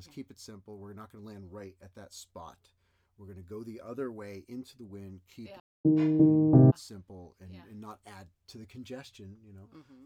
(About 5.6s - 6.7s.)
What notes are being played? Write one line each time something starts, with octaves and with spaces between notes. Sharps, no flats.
D#3
D#3
C3